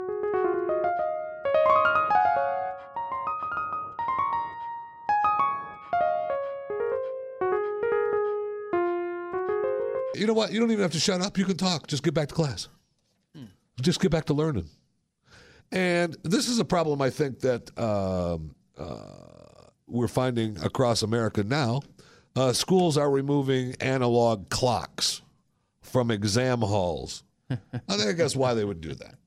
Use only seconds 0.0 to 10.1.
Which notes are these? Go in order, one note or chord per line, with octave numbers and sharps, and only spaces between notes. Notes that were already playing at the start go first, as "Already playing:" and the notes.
Already playing: F#4
G#4
G#4
F#4
F4
F#4
D#5
F5
D#5
C#5
D#5
C6 C#6
D#6
F6
D#6
G#5
F#5
F5
C#5
A#5
C6
D#6
D#6
F6
D#6
D#6
A#5
C6
C#6
A#5
G#5
D#6
C#6
F5
D#5
C#5
G#4
A#4
C5
F#4
G#4
A#4
G#4
G#4
F4
F#4
G#4
C5
A#4
C5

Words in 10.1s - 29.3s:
You know what? You don't even have to shut up. You can talk. Just get back to class. Just get back to learning. And this is a problem I think that um, uh, we're finding across America now. Uh, schools are removing analog clocks from exam halls. I think I guess why they would do that.